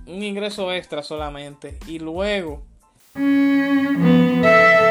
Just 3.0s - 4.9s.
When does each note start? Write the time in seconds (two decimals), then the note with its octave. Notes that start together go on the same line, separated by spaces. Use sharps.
3.18 C#4
3.98 F3 B3
4.43 A4 E5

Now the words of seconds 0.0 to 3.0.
ingreso extra solamente. Y luego,